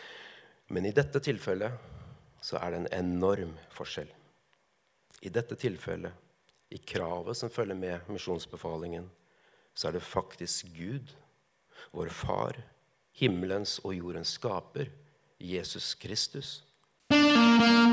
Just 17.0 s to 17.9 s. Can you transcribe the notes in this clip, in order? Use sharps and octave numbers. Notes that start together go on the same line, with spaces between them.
D4
A#3
A#3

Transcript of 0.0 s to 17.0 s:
Men i dette tilfellet så er det en enorm forskjell. I dette tilfellet i kravet som følger med misjonsbefalingen, så er det faktisk Gud, vår Far, himmelens og jordens skaper, Jesus Kristus,